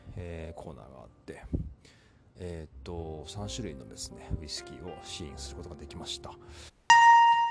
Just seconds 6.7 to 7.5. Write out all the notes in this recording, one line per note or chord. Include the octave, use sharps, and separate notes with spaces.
A#5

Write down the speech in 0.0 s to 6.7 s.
えー、コーナーがあって えーと、3種類のですねウイスキーを試飲することができました、